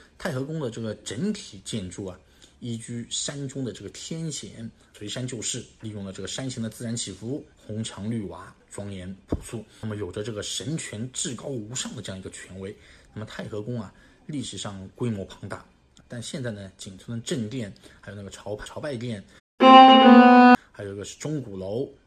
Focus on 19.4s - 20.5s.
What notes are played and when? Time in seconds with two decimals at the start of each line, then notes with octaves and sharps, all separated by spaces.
19.60 C4
20.01 B3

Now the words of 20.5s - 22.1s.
还有一个是钟鼓楼、